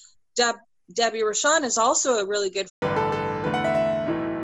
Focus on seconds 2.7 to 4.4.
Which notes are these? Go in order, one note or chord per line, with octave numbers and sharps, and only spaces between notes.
A1 G2 D3 B4
A4
A4
E2 D3 A3 B4
F#5
E5
E5
B1 A2 E3 A3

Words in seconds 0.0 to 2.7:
Deb, Debbie Rochon is also a really good